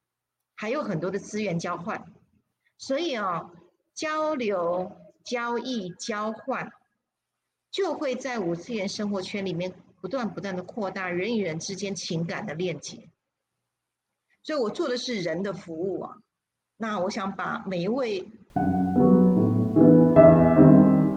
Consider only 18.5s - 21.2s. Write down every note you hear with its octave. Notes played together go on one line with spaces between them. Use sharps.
F#2 F#5
F#3 B3
A2
E3 B3
E2 E5
D#3 G3 C4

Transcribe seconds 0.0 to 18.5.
还有很多的资源交换，所以啊，交流、交易、交换，就会在五次元生活圈里面不断不断的扩大人与人之间情感的链接。所以我做的是人的服务啊，那我想把每一位。